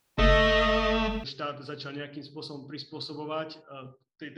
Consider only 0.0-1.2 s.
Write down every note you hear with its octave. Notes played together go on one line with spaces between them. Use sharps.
F#1 A3 D#5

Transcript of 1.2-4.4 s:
štát začal nejakým spôsobom prispôsobovať tej